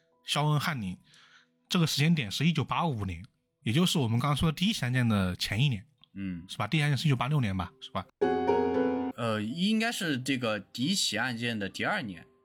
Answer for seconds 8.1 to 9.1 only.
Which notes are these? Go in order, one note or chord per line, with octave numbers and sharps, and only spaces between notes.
F2 F#4 G#4
F2 G#4 A#4
F2 A4 B4